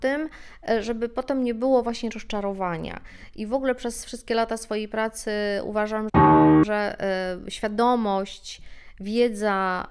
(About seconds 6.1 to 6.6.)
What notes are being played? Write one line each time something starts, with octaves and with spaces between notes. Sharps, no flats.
D#2 D#3 D#4